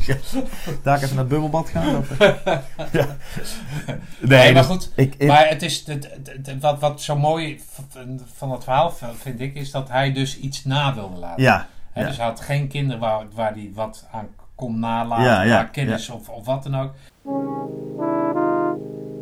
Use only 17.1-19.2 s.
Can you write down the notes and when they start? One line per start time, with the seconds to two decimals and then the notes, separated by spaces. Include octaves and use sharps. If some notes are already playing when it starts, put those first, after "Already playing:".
17.27 C3 D#3 G#3 C#4
17.99 D4 E4
18.35 D#4 F4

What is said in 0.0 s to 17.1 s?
Daar ik even naar het bubbelbad gaan? Of? ja. Nee, maar dus goed. Ik, ik- Maar het is, het, het- het- wat, wat zo mooi van- van het verhaal v- vind ik, is dat hij dus iets na wilde laten. ja, ja. Dus hij had geen kinderen waar, waar hij wat aan kon nalaten, Ja, ja, kennis of, of wat dan ook.